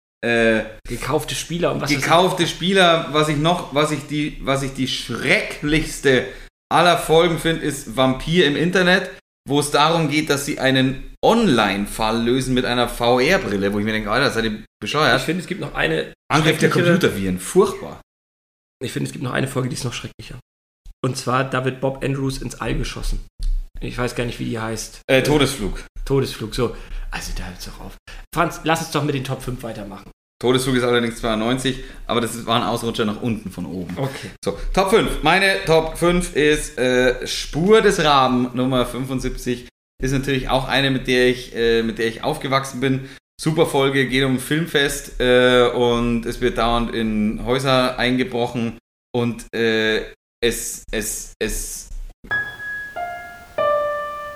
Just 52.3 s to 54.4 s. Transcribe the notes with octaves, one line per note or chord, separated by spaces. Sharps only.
G#6
F5
D5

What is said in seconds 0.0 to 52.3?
Äh, Gekaufte Spieler und was gekaufte Spieler, was ich noch, was ich die, was ich die schrecklichste aller Folgen finde, ist Vampir im Internet, wo es darum geht, dass sie einen Online-Fall lösen mit einer VR-Brille, wo ich mir denke, Alter, seid ihr ich. Ich bescheuert? finde, es gibt noch eine. Angriff der Computerviren, furchtbar. Ich finde, es gibt noch eine Folge, die ist noch schrecklicher. Und zwar, da wird Bob Andrews ins All geschossen. Ich weiß gar nicht, wie die heißt. Äh, Todesflug. Todesflug, so. Also da hört's doch auf. Franz, lass uns doch mit den Top 5 weitermachen. Todesflug ist allerdings 92, aber das war ein Ausrutscher nach unten von oben. Okay. So, Top 5. Meine Top 5 ist äh, Spur des Raben, Nummer 75. Ist natürlich auch eine, mit der ich, äh, mit der ich aufgewachsen bin. Super Folge, geht um ein Filmfest äh, und es wird dauernd in Häuser eingebrochen und äh, es, es, es,